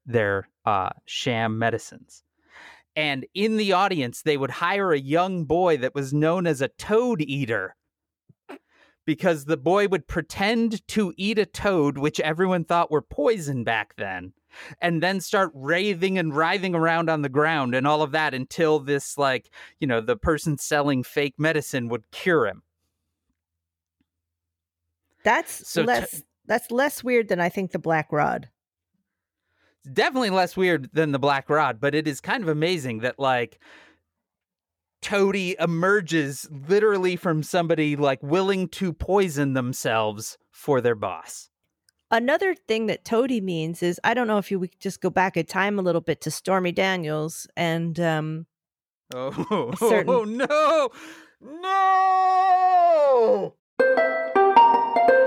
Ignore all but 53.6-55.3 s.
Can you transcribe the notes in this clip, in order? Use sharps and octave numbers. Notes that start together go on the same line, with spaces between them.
C5
E5
G4
A#5
A#5
F5
C5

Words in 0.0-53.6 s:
their uh sham medicines and in the audience they would hire a young boy that was known as a toad eater because the boy would pretend to eat a toad which everyone thought were poison back then and then start raving and writhing around on the ground and all of that until this like you know the person selling fake medicine would cure him That's So t- less that's less weird than I think the black rod. It's definitely less weird than the black rod, but it is kind of amazing that like Toady emerges literally from somebody like willing to poison themselves for their boss. Another thing that Toady means is I don't know if you would just go back in time a little bit to Stormy Daniels and um Oh, certain- oh no. No.